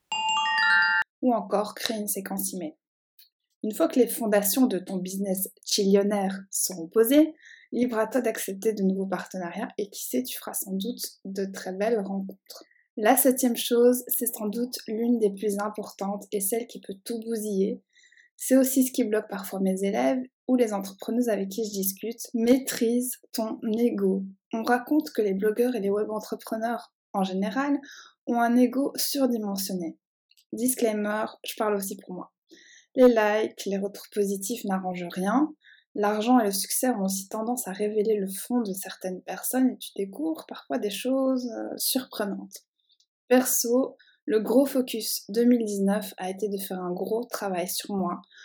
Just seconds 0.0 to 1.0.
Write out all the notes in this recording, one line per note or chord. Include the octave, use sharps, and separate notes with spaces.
A5 F7
F7
D6
A#6
F6 A6
G6
A6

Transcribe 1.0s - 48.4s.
ou encore créer une séquence email. Une fois que les fondations de ton business chillionnaire seront posées, libre à toi d'accepter de nouveaux partenariats et qui sait, tu feras sans doute de très belles rencontres. La septième chose, c'est sans doute l'une des plus importantes et celle qui peut tout bousiller. C'est aussi ce qui bloque parfois mes élèves ou les entrepreneuses avec qui je discute. Maîtrise ton ego. On raconte que les blogueurs et les web entrepreneurs en général ont un ego surdimensionné. Disclaimer, je parle aussi pour moi. Les likes, les retours positifs n'arrangent rien. L'argent et le succès ont aussi tendance à révéler le fond de certaines personnes et tu découvres parfois des choses euh, surprenantes. Perso, le gros focus 2019 a été de faire un gros travail sur moi,